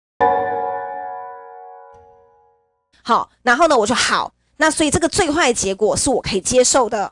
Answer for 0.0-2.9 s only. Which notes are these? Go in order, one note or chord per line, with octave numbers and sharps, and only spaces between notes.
A#4 C#5 F#5 G#5 B5 A6